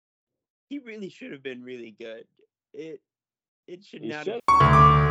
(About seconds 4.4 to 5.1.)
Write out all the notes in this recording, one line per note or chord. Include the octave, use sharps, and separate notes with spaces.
C#6
D2
D6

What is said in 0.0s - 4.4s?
he really should have been really good. It it should He not have.